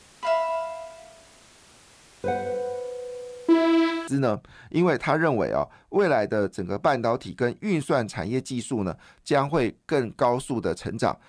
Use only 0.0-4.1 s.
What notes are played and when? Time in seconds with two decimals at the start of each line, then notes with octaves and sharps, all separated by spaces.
0.23 E5 F5 B5
2.24 B4 C5 F#5
3.49 E4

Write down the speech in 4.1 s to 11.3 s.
资呢？因为他认为啊，未来的整个半导体跟运算产业技术呢，将会更高速的成长。